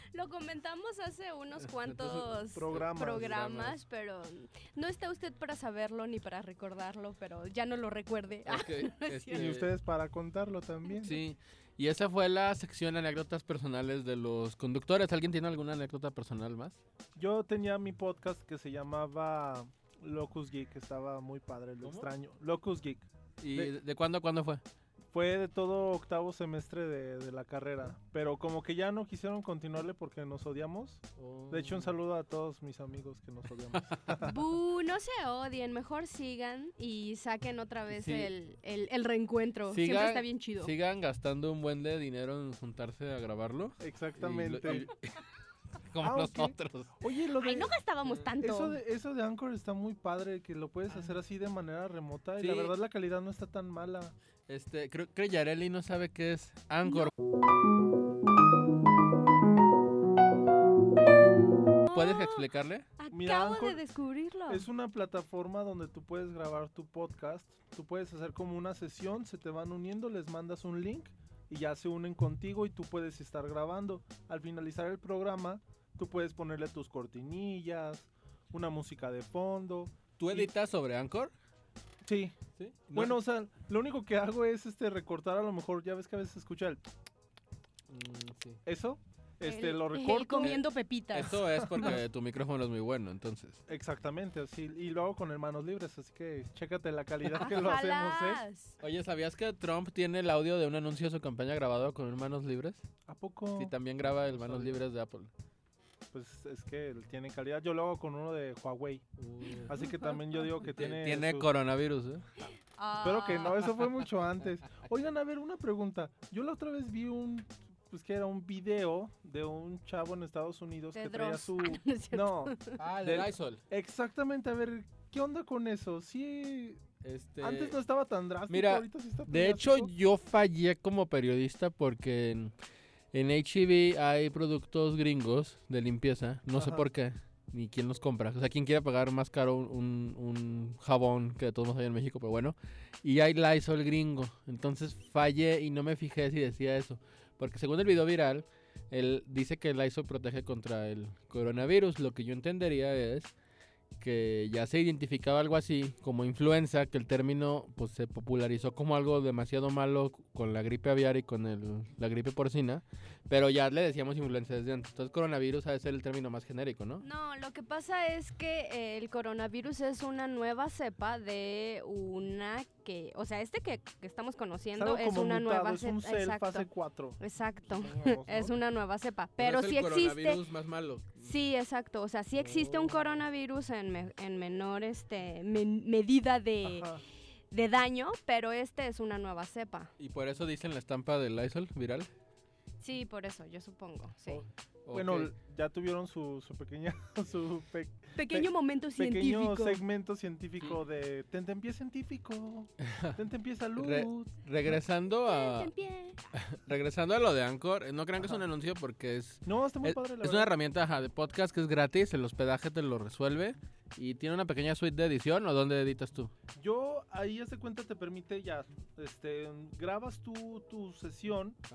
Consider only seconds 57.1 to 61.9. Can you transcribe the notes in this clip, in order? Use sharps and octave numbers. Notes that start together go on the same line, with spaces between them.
B2
B3
B5
B2 D6
G#3
B2
B3
B2
G#3 D6
D#3 D#6
B3
D#3
G#3 B5
D#3 D6
B3
D#3 B5
G#3
B2 A#5
B3
B2
F#3
B2 F#5
B3
B2 F5
F#3
A#2
B3 D#5
A#2 D5
F#3
A#2
B3
A#2 D#5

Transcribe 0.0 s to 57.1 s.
Lo comentamos hace unos Entonces, cuantos programas, programas, pero no está usted para saberlo ni para recordarlo, pero ya no lo recuerde. Ah, Ok, no es este. Y ustedes para contarlo también. Sí, y esa fue la sección anécdotas personales de los conductores. ¿Alguien tiene alguna anécdota personal más? Yo tenía mi podcast que se llamaba Locus Geek, estaba muy padre, lo ¿Cómo? extraño. Locus Geek. ¿Y De- de, de cuándo a cuándo fue? Fue de todo octavo semestre de, de la carrera, pero como que ya no quisieron continuarle porque nos odiamos. De hecho, un saludo a todos mis amigos que nos odiamos. Bu, no se odien, mejor sigan y saquen otra vez Sí. el, el- el reencuentro. Siempre Sigan- está bien chido. Sigan gastando un buen de dinero en juntarse a grabarlo. Exactamente. Y lo- y- como Ah, nosotros. Oye, lo de... Ay, no gastábamos tanto. Eso de, eso de Anchor está muy padre, que lo puedes hacer así de manera remota y la verdad la calidad no está tan mala. Este, creo que Yareli no sabe qué es Anchor.